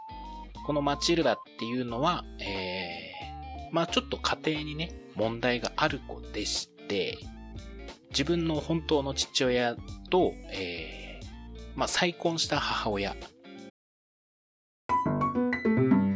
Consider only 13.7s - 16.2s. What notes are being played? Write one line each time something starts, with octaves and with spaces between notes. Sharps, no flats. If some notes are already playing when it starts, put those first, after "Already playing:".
B5
G1
C#6
B3
B6
A3
C3
G2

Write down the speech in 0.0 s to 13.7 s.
このマチルダっていうのは、えー、まあちょっと家庭にね、問題がある子でして、自分の本当の父親と、えー、まあ再婚した母親、